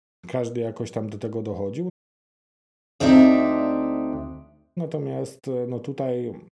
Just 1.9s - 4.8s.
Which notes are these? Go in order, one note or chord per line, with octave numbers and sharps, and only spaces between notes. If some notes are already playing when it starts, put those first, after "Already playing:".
D2 C4 D4 D#4 E5